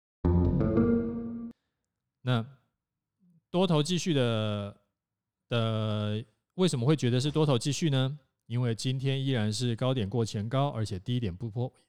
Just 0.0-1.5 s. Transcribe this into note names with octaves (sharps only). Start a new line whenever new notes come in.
F2
F#1
A2
A#3